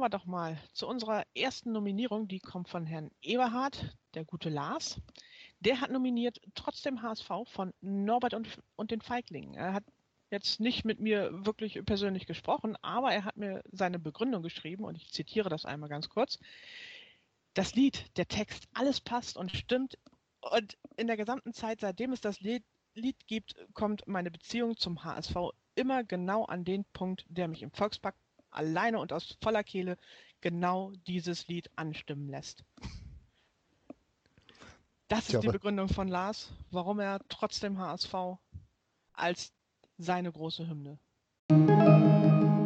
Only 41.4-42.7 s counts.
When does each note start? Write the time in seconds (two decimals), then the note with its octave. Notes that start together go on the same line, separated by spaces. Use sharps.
41.50 D#3 D#4
41.68 G#3 G#4
41.80 E5
41.86 D#3 D#5
42.05 G#3
42.24 D#3
42.41 G#3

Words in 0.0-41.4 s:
wir doch mal zu unserer ersten Nominierung. Die kommt von Herrn Eberhard, der gute Lars. Der hat nominiert trotzdem HSV von Norbert und, und den Feiglingen. Er hat jetzt nicht mit mir wirklich persönlich gesprochen, aber er hat mir seine Begründung geschrieben und ich zitiere das einmal ganz kurz. Das Lied, der Text, alles passt und stimmt und in der gesamten Zeit, seitdem es das Lied, Lied gibt, kommt meine Beziehung zum HSV immer genau an den Punkt, der mich im Volkspark alleine und aus voller Kehle genau dieses Lied anstimmen lässt. Das ist die Begründung von Lars, warum er trotzdem HSV als seine große Hymne